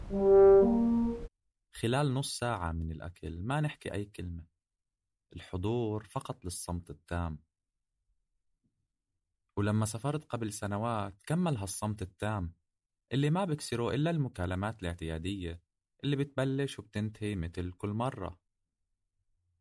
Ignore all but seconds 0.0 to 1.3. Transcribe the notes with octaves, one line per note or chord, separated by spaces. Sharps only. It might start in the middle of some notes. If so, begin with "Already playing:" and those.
G3
A#3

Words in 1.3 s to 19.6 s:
خلال نص ساعة من الأكل ما نحكي أي كلمة. الحضور فقط للصمت التام. ولما سافرت قبل سنوات كمل هالصمت التام اللي ما بكسره إلا المكالمات الاعتيادية اللي بتبلش وبتنتهي مثل كل مرة.